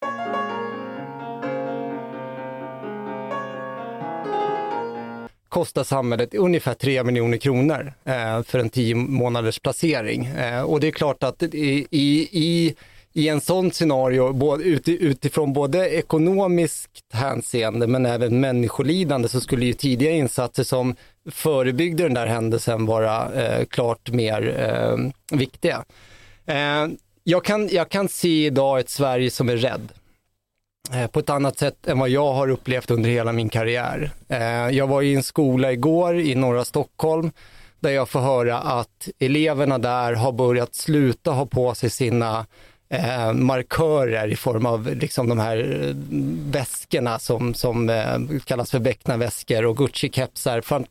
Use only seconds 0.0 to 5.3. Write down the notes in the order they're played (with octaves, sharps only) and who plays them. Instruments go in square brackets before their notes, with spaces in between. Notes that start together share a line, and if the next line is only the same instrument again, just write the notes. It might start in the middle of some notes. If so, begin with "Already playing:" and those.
[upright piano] A#2 C#5
F5
G#3
C#5
A#2 A#4
C4
C#3
A#3
C#3 C5
A#3
C3
C3
C3
C3
G#3
C3
C3 C#5
C3
A#3
E3
E3 G#4
G4
G#4
E3
G#4
A#2 A#4
A#2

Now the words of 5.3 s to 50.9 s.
kostar samhället ungefär 3 miljoner kronor eh, för en 10 månaders placering. Eh, och det är klart att i, i, i i en sån scenario, både, utifrån både ekonomiskt hänseende men även människolidande, så skulle ju tidiga insatser som förebyggde den där händelsen vara eh, klart mer eh, viktiga. Eh, jag, kan, jag kan se idag ett Sverige som är rädd eh, på ett annat sätt än vad jag har upplevt under hela min karriär. Eh, jag var i en skola igår i norra Stockholm där jag får höra att eleverna där har börjat sluta ha på sig sina eh, markörer i form av liksom de här eh, väskorna som, som eh, kallas för becknarväskor och Gucci-kepsar för att